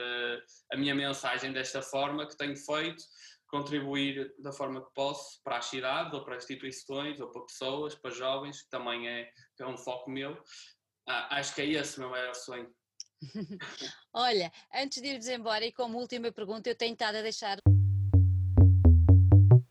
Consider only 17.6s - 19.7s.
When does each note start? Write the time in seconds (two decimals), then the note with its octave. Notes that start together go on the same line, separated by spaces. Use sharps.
17.66 G2
18.14 F#2
18.58 E2
18.61 F#2
18.85 E2
19.09 F#2
19.32 G2
19.51 B2